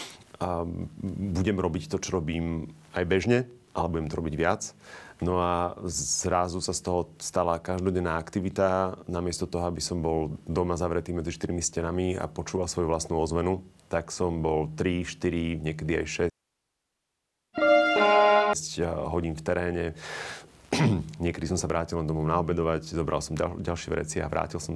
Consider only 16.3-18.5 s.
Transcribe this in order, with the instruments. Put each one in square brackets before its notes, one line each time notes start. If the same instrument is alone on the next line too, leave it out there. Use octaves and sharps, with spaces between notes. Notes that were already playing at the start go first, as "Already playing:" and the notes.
[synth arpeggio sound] D#4 D5 [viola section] F5
[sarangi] G#3 [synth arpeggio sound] G#4